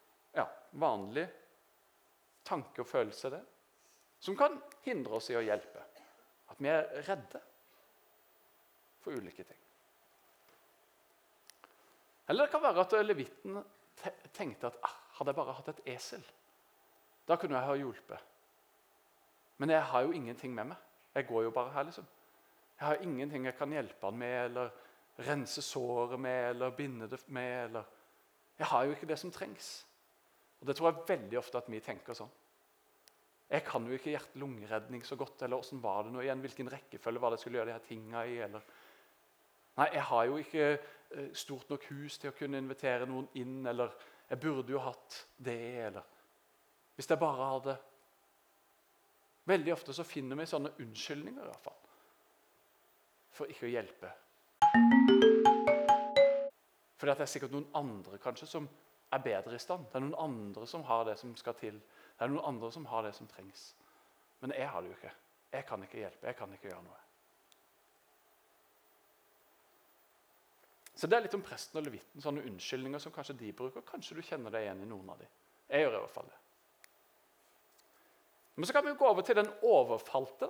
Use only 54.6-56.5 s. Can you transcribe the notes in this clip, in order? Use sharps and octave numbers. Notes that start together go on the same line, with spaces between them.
G#5
A#3
C4
G4
A4
G#5
D5
G#5
C#5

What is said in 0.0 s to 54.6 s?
ja, vanlig tanke og følelse, det. Som kan hindre oss i å hjelpe. At vi er redde for ulike ting. Eller det kan være at levitten tenkte at ah, hadde jeg bare hatt et esel, da kunne jeg ha hjulpet. Men jeg har jo ingenting med meg. Jeg går jo bare her, liksom. Jeg har ingenting jeg kan hjelpe han med, eller rense såret med, eller binde det med. eller... Jeg har jo ikke det som trengs. Og Det tror jeg veldig ofte at vi tenker sånn. Jeg kan jo ikke hjerte-lungeredning så godt. Eller åssen var det nå igjen? Hvilken rekkefølge var det jeg skulle gjøre de her tinga i? Eller... Nei, jeg har jo ikke eh, stort nok hus til å kunne invitere noen inn. Eller jeg burde jo hatt det, eller Hvis jeg bare hadde Veldig ofte så finner vi sånne unnskyldninger i hvert fall, for ikke å hjelpe.